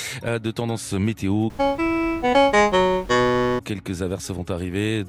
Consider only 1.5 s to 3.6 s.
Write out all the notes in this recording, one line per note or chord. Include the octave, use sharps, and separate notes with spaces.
C#4
E4
B3
C#4
G#3
F#3
B2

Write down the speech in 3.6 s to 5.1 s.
Quelques averses vont arriver.